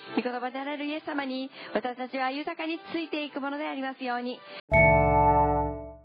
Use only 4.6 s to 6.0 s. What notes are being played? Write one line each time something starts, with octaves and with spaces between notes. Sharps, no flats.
C2 A2 D3 D#3 E5 A5 C#7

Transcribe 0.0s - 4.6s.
御言葉であられるイエス様に私たちは豊かについていくものでありますように